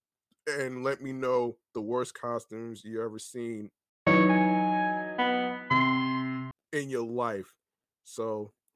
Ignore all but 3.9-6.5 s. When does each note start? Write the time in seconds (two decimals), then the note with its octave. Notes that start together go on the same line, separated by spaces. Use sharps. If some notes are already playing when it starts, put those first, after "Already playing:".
4.07 E3 F#3 D#4 C#5
4.29 G#5
5.18 B3
5.71 C3 C6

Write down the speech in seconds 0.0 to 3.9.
and let me know the worst costumes you ever seen